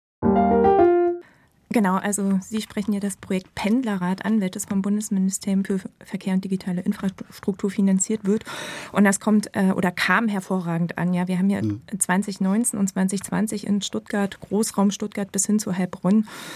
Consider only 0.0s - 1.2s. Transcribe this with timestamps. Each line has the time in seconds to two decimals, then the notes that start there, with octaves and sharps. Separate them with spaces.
0.22 D#2 D#3 G3
0.36 F5
0.51 A#4
0.64 G4
0.79 F4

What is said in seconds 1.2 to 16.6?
Genau, also Sie sprechen ja das Projekt Pendlerrad an, welches vom Bundesministerium für Verkehr und digitale Infrastruktur finanziert wird. Und das kommt äh, oder kam hervorragend an. Ja, wir haben ja mhm. 2019 und 2020 in Stuttgart, Großraum Stuttgart bis hin zu Heilbronn,